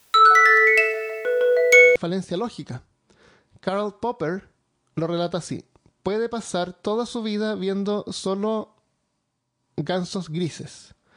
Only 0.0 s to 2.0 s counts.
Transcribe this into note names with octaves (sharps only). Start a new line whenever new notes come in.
A4 E6
F#6
F#5 B6
A4 A6
B6
A4
C#7
E5 E7
E5
E5
B4
B4
E5
B4 C#7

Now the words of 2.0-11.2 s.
falencia lógica. Karl Popper lo relata así. Puede pasar toda su vida viendo solo gansos grises.